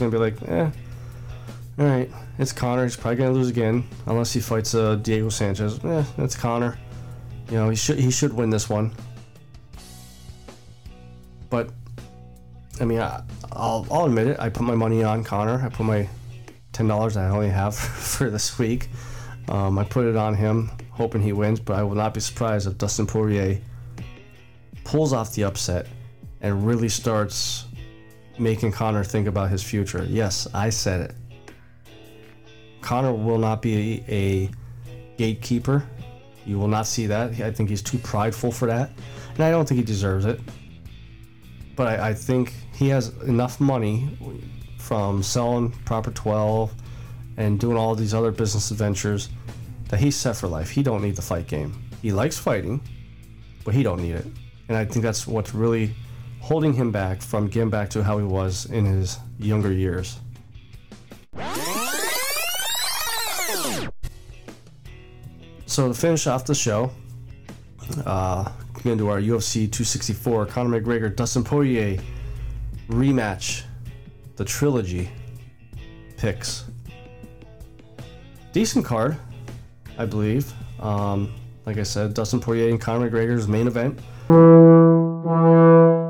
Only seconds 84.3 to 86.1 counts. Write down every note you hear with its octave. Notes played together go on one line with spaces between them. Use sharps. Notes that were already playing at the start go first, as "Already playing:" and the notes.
Already playing: E3
E3